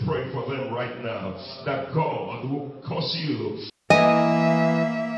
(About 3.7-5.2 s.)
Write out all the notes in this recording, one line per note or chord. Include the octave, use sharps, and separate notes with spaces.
E3 A#3 D#5 E5 G#5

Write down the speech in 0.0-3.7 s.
pray for them right now. That God will cause you